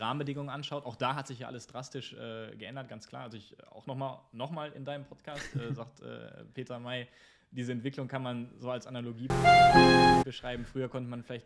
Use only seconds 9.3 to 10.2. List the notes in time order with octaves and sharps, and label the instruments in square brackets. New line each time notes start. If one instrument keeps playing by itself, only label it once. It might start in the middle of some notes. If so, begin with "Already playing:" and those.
Already playing: [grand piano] C3 F3 C4 G#4 C5
[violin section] F5
[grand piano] C3 F3 C4 G#4 C5 [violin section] G#5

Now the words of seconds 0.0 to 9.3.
Rahmenbedingungen anschaut, auch da hat sich ja alles drastisch äh, geändert, ganz klar. Also ich auch nochmal noch mal in deinem Podcast äh, sagt äh, Peter May, diese Entwicklung kann man so als Analogie